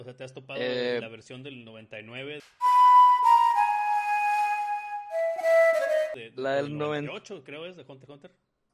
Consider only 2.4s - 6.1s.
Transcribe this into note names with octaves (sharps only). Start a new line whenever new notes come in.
B5
A#5
G#5
E5
F#5
E5
D#5
C#5
D#5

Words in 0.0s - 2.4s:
O sea, ¿te has topado Eh, la versión del 99?